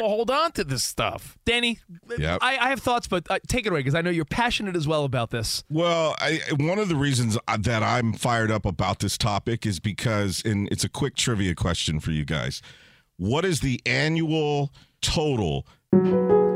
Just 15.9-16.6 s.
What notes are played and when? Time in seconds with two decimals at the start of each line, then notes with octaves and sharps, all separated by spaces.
15.93 F#3
16.11 B4
16.29 G#4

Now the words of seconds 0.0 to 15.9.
hold on to this stuff. Danny, Yep. I, I have thoughts, but uh, take it away because I know you're passionate as well about this. Well, I, one of the reasons uh, that I'm fired up about this topic is because, and it's a quick trivia question for you guys. What is the annual total